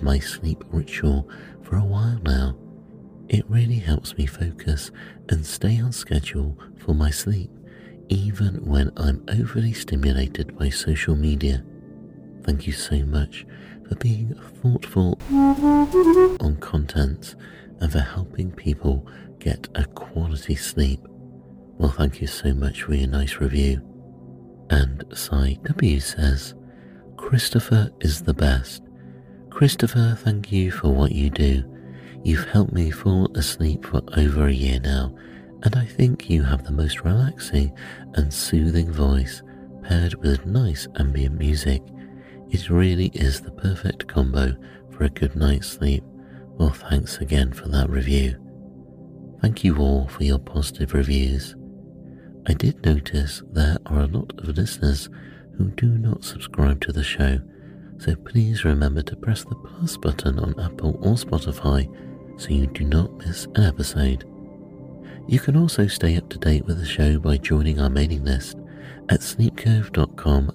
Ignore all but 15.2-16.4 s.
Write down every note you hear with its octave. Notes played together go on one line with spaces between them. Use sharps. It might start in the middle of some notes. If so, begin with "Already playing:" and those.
C#4
C#4
D4
F#4
E4
F#4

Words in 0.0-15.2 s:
my sleep ritual for a while now. It really helps me focus and stay on schedule for my sleep, even when I'm overly stimulated by social media. Thank you so much for being thoughtful